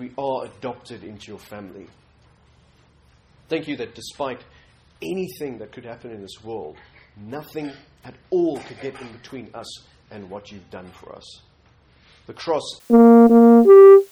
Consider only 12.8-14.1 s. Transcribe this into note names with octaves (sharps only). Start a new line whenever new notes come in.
A#3
A#3
G4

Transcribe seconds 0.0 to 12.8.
we are adopted into your family. Thank you that despite anything that could happen in this world, nothing at all could get in between us and what you've done for us. The cross